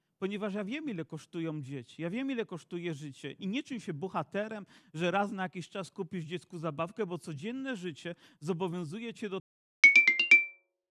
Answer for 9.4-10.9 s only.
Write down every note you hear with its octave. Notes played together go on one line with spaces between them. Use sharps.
C#7
D7
C7
F7
D7